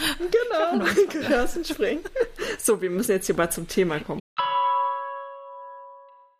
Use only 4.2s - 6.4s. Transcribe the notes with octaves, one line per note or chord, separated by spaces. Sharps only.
C#5 B5 E6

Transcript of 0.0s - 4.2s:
Genau, Rasensprengen. So, wir müssen jetzt hier mal zum Thema kommen.